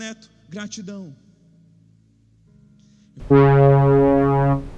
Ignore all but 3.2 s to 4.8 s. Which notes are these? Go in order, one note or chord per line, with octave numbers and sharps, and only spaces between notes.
C#3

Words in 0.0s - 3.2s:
Neto, gratidão. Eu